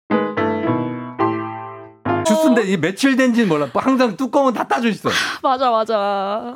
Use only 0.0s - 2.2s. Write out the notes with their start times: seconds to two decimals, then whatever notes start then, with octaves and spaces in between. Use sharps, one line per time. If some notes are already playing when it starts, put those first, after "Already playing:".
0.10 D#3 G#3 B4
0.37 G2 A3 E4
0.63 B2 D#3 E4
1.19 A2 E4 G4 C6
2.05 G#1 F4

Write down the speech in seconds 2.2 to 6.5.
주스인데 이 며칠 된지는 몰라. 항상 뚜껑은 다 따져 있어. 맞아, 맞아.